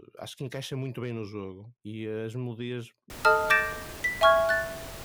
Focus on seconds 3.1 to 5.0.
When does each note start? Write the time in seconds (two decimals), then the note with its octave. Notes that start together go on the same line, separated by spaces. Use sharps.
3.25 A4 D#5 A5 D#6 F6
3.50 D6 G6 A6 A#6 D7 E7
4.04 B6
4.21 E5 G#5 C#6 F6 G#6
4.49 F#6 A6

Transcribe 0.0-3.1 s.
acho que encaixa muito bem no jogo e as melodias